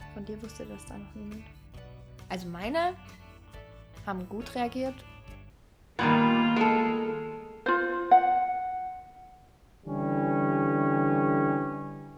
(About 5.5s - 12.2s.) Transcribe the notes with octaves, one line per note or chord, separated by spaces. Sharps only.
A#2 D#3 G3 A#3 B3 F4
G#3 A4
F4 C5
F#5
D3 E3 G3 C#4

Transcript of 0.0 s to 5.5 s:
Von dir wusste das da noch niemand. Also meine haben gut reagiert,